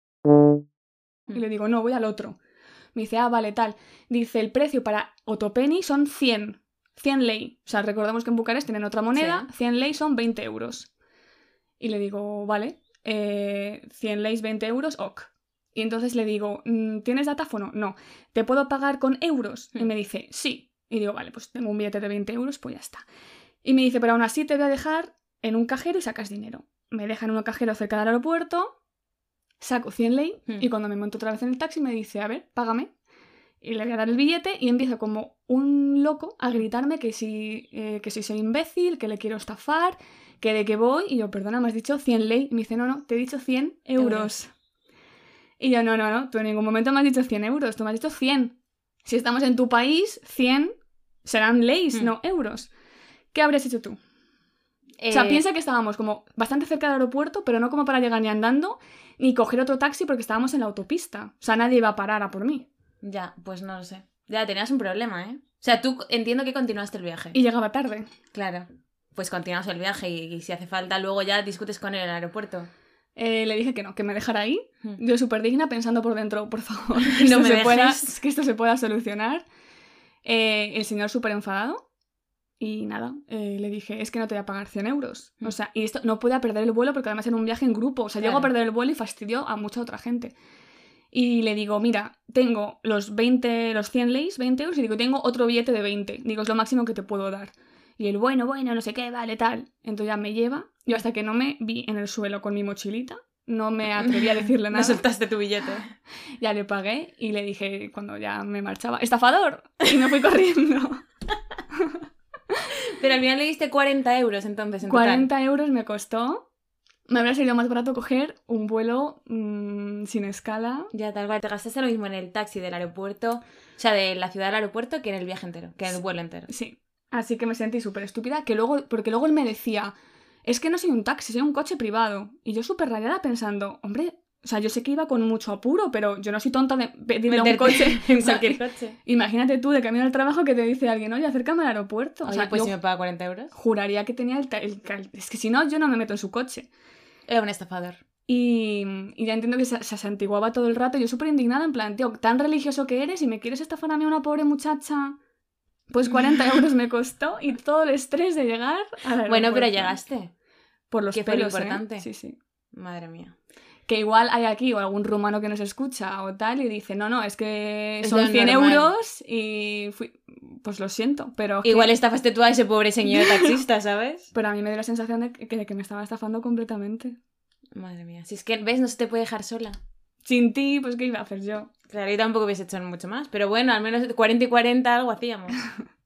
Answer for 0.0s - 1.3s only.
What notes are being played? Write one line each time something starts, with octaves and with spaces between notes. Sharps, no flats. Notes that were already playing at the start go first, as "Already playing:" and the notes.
D3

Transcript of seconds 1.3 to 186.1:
Y le digo, no, voy al otro. Me dice, ah, vale, tal. Dice, el precio para Otopeni son 100. 100 ley. O sea, recordamos que en Bucarest tienen otra moneda, 100 ley son 20 euros. Y le digo, vale, eh, 100 leyes, 20 euros, ok. Y entonces le digo, mm, ¿tienes datáfono? No. ¿Te puedo pagar con euros? Y hmm. me dice, sí. Y digo, vale, pues tengo un billete de 20 euros, pues ya está. Y me dice, pero aún así te voy a dejar en un cajero y sacas dinero. Me deja en un cajero cerca del aeropuerto, saco 100 ley hmm. y cuando me monto otra vez en el taxi me dice, a ver, págame y le voy a dar el billete y empiezo como un loco a gritarme que si, eh, que si soy imbécil, que le quiero estafar, que de qué voy. Y yo, perdona, me has dicho 100 ley. Y me dice, no, no, te he dicho 100 euros. Y yo, no, no, no, tú en ningún momento me has dicho 100 euros, tú me has dicho 100. Si estamos en tu país, 100 serán leyes, hmm. no euros. ¿Qué habrías hecho tú? O sea, eh, piensa que estábamos como bastante cerca del aeropuerto, pero no como para llegar ni andando, ni coger otro taxi porque estábamos en la autopista. O sea, nadie iba a parar a por mí. Ya, pues no lo sé. Ya tenías un problema, ¿eh? O sea, tú entiendo que continuaste el viaje. Y llegaba tarde. Claro. Pues continuamos el viaje y, si hace falta luego ya discutes con él en el aeropuerto. Eh, le dije que no, que me dejara ahí. Hmm. Yo súper digna pensando por dentro, por favor, que, no esto, me se pueda, que esto se pueda solucionar. Eh, el señor súper enfadado. Y nada, eh, le dije, es que no te voy a pagar 100 euros. O sea, y esto no puede perder el vuelo porque además era un viaje en grupo. O sea, llego a perder el vuelo y fastidió a mucha otra gente. Y le digo, mira, tengo los 20, los 100 leys, 20 euros, y digo, tengo otro billete de 20. Digo, es lo máximo que te puedo dar. Y él, bueno, bueno, no sé qué, vale, tal. Entonces ya me lleva. Yo hasta que no me vi en el suelo con mi mochilita, no me atreví a decirle nada. No soltaste tu billete. ya le pagué y le dije cuando ya me marchaba, ¡estafador! Y me fui corriendo. Pero al final le diste 40 euros entonces en 40 euros me costó me habría salido más barato coger un vuelo mm, sin escala. Ya, tal cual. Te gastaste lo mismo en el taxi del aeropuerto, o sea, de la ciudad al aeropuerto, que en el viaje entero, que en el vuelo entero. Sí. Así que me sentí súper estúpida, que luego, porque luego él me decía, es que no soy un taxi, soy un coche privado. Y yo súper rayada pensando, hombre, o sea, yo sé que iba con mucho apuro, pero yo no soy tonta de pedirle un coche. en cualquier coche. Imagínate tú de camino al trabajo que te dice alguien, oye, acércame al aeropuerto. o sea, pues si me paga 40 euros. Juraría que tenía el, el, Es que si no, yo no me meto en su coche. Era un estafador. Y, ya entiendo que se, se santiguaba todo el rato. Yo súper indignada, en plan, tío, tan religioso que eres y me quieres estafar a mí una pobre muchacha. Pues 40 euros me costó y todo el estrés de llegar a Bueno, pero llegaste. Por los pelos, fue ¿eh? importante. Sí, sí. Madre mía. Que igual hay aquí o algún rumano que nos escucha o tal y dice, no, no, es que son 100 euros y fui... Pues lo siento, pero... Igual estafaste tú a ese pobre señor taxista, ¿sabes? Pero a mí me dio la sensación de que, que me estaba estafando completamente. Madre mía. Si es que, ¿ves? No se te puede dejar sola. Sin ti, pues ¿qué iba a hacer yo? Claro, yo tampoco hubiese hecho mucho más. Pero bueno, al menos 40 y 40 algo hacíamos.